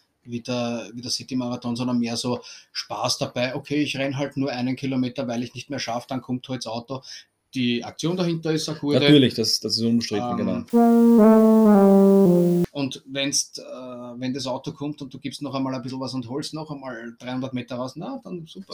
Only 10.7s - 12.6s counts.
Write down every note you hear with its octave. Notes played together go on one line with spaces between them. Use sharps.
A#3
G#3
A3
G#3
G3
F3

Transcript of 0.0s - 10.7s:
wie der, wie der City Marathon, sondern mehr so Spaß dabei. Okay, ich renne halt nur einen Kilometer, weil ich nicht mehr schaffe, dann kommt halt das Auto. Die Aktion dahinter ist eine gute. Natürlich, das, das ist unbestritten, Ähm, genau.